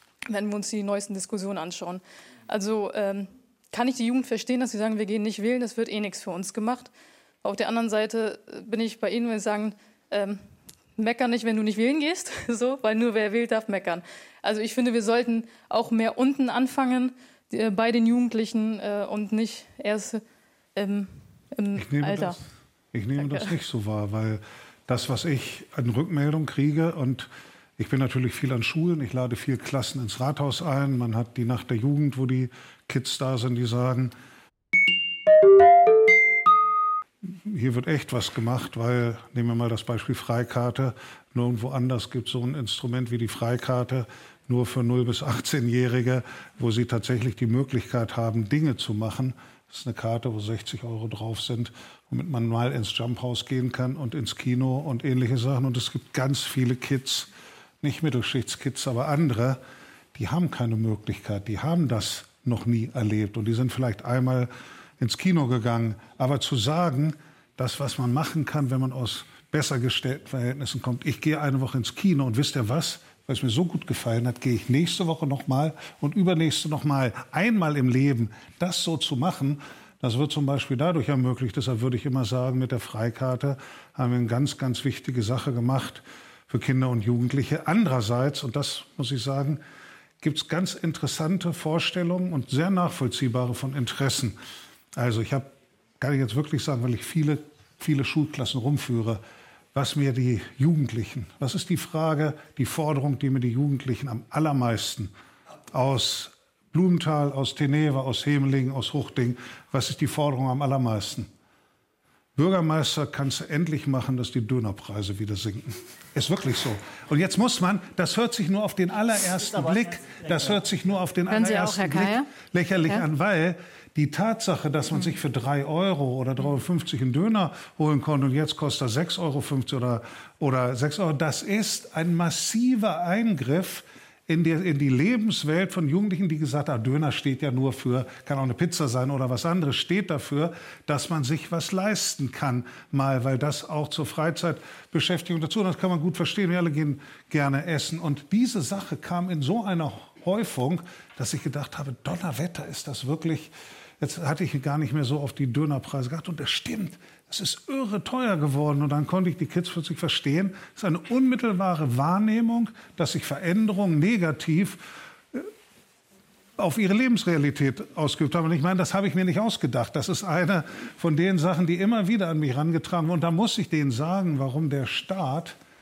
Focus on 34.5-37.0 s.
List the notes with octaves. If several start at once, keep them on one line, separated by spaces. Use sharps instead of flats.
C#7
F7
D#5
G4
F5
A4
C7
D#6